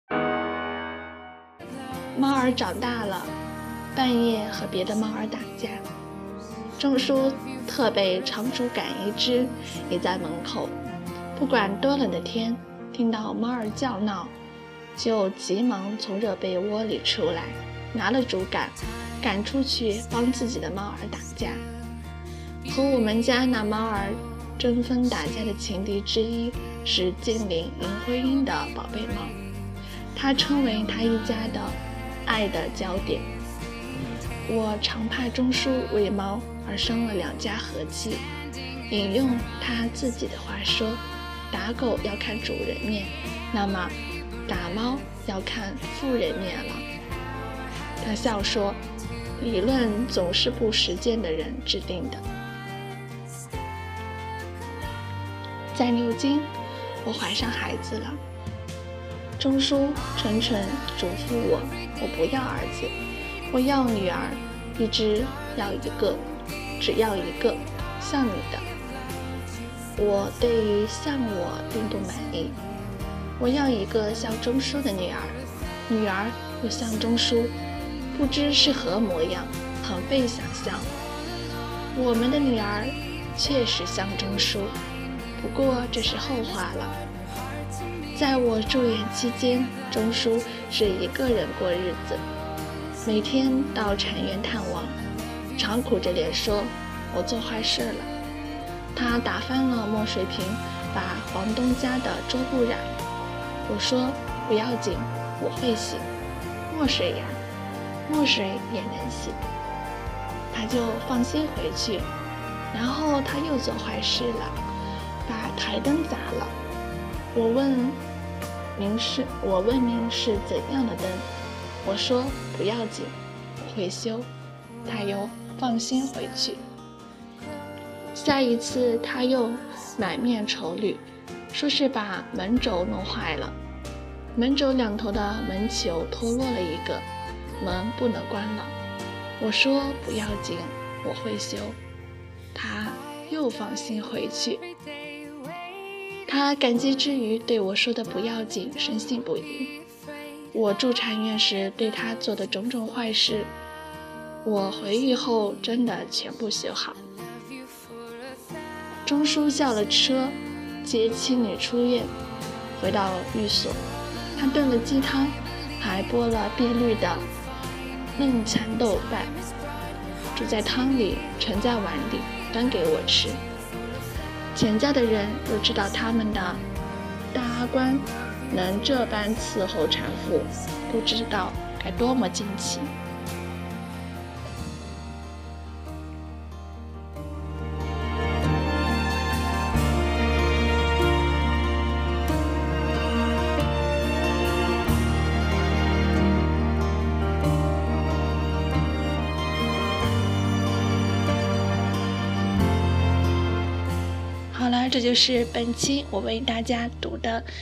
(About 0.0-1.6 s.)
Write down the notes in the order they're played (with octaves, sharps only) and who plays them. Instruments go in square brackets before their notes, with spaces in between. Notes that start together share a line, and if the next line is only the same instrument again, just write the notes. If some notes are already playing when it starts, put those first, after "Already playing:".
[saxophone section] E2 [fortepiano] D#3 G#3 B3 [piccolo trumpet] F#5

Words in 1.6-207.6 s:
猫儿长大了，半夜和别的猫儿打架，钟叔特备长竹竿一支，也在门口。不管多冷的天，听到猫儿叫闹，就急忙从热被窝里出来，拿了竹竿，赶出去帮自己的猫儿打架。和我们家那猫儿争分打架的情敌之一是精灵银灰鹰的宝贝猫，它成为他一家的爱的焦点。我常怕钟叔为猫而伤了两家和气。引用他自己的话说：“打狗要看主人面，那么打猫要看妇人面了。”他笑说：“理论总是不实践的人制定的。”在牛津，我怀上孩子了。钟叔纯纯嘱咐我：我不要儿子，我要女儿，一只要一个，只要一个，像你的。我对于像我并不满意，我要一个像钟叔的女儿，女儿又像钟叔，不知是何模样，很费想象。我们的女儿确实像钟叔。不过这是后话了。在我住院期间，钟叔是一个人过日子，每天到产院探望，常苦着脸说：“我做坏事了。”他打翻了墨水瓶，把房东家的桌布染。我说：“不要紧，我会洗。墨水呀，墨水也能洗。”他就放心回去。然后他又做坏事了。把台灯砸了，我问明是，我问明是怎样的灯，我说不要紧，我会修，他又放心回去。下一次他又满面愁虑，说是把门轴弄坏了，门轴两头的门球脱落了一个，门不能关了。我说不要紧，我会修，他又放心回去。他感激之余对我说的“不要紧”深信不疑。我住产院时对他做的种种坏事，我回狱后真的全部修好。钟叔叫了车接妻女出院，回到寓所，他炖了鸡汤，还剥了碧绿的嫩蚕豆瓣，煮在汤里，盛在碗里，端给我吃。钱家的人都知道他们的大阿官能这般伺候产妇，不知道该多么惊奇。这就是本期我为大家读的